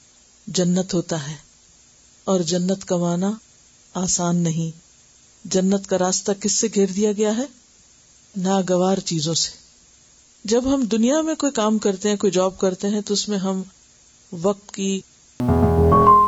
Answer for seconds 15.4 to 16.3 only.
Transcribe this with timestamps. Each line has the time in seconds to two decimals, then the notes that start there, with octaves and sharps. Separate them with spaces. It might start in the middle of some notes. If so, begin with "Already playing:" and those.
Already playing: B2
15.48 E2
15.62 E2
15.77 E1
15.91 E1 C#6
16.07 C6